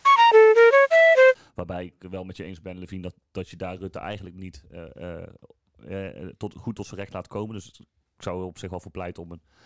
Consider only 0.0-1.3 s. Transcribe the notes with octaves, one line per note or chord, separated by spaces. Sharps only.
C#6
A#5
A4
A#4
C#5
E5
C5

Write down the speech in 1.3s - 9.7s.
Waarbij ik wel met je eens ben, Levine, dat, dat je daar Rutte eigenlijk niet tot, goed tot zijn recht laat komen. Dus ik zou er op zich wel voor pleiten om een